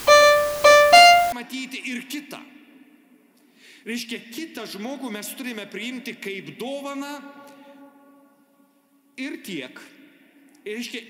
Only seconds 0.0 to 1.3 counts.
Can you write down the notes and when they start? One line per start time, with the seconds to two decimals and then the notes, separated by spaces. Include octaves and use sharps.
0.08 D5
0.65 D5
0.93 F5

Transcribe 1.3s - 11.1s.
matyti, ir kitą. Reiškia, kitą žmogų mes turime priimti kaip dovaną ir tiek. Reiškia,